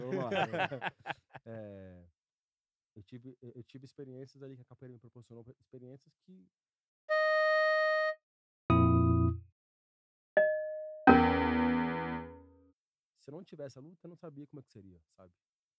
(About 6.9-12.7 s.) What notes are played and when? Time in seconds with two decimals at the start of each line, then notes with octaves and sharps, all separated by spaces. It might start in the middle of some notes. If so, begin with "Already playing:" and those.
7.10 D#5
8.70 F2 A#2 E4 D#6
10.37 D#5
11.07 E2 C#4 A#4